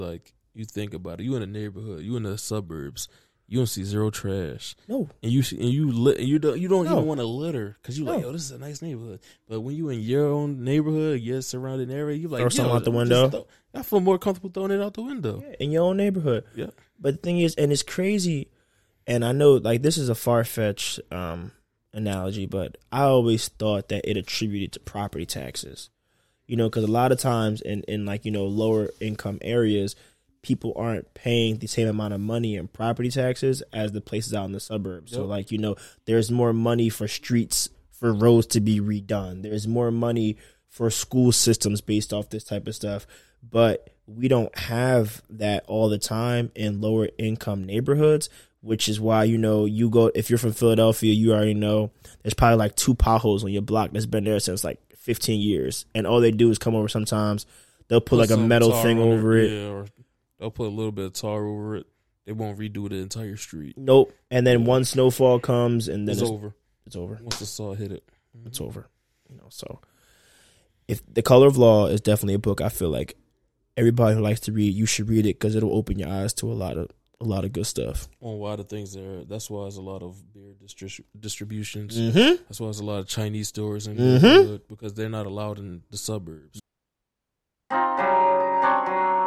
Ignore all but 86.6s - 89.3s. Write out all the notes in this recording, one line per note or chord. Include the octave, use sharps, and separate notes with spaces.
C4 D#4 F4
C#3 F#3 G3
A#5
C4 D4 C#5
F#3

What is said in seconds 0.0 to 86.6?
Like you think about it, you in a neighborhood, you in the suburbs, you don't see zero trash, No, and you see, and you li- and you don't you don't No. even want to litter because you like, No. oh, this is a nice neighborhood. But when you in your own neighborhood, your surrounding area, you like Throw something out the window. I feel more comfortable throwing it out the window. in your own neighborhood. Yeah. But the thing is, and it's crazy, and I know like this is a far fetched um, analogy, but I always thought that it attributed to property taxes. You know, because a lot of times in in like you know lower income areas, people aren't paying the same amount of money in property taxes as the places out in the suburbs. So like you know, there's more money for streets for roads to be redone. There's more money for school systems based off this type of stuff. But we don't have that all the time in lower income neighborhoods, which is why, you know, you go, if you're from Philadelphia, you already know there's probably like two potholes on your block that's been there since like 15 years. And all they do is come over sometimes. They'll put, like a metal thing over it. yeah, or they'll put a little bit of tar over it. They won't redo the entire street. Nope. And then one snowfall comes and then It's it's, over it's over. once the saw hit it. it's over. You know, so if the color of law is definitely a book, I feel like everybody who likes to read, you should read it because it'll open your eyes to a lot of a lot of good stuff. On a lot of things there. That's why there's a lot of beer distri- distributions. Mm-hmm. That's why there's a lot of Chinese stores in Mhm. neighborhood because they're not allowed in the suburbs.